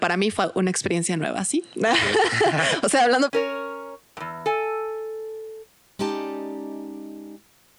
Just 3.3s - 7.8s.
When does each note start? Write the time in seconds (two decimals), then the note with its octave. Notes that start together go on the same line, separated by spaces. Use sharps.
3.33 C#4 A#4 C#5
4.17 E2 G2
4.46 A4 G#5
5.99 G#3 C#4 D#4 G4 D5 A5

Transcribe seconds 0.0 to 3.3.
para mí fue una experiencia nueva, ¿sí? o sea, hablando